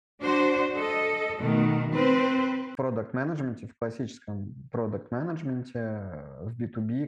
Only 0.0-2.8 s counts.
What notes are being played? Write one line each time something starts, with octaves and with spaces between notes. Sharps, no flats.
D4 F#4 C5
A4 D#5
B2 D#3 A3
C4 B4 C5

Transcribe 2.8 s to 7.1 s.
продукт менеджменте в классическом продукт менеджменте в B2B,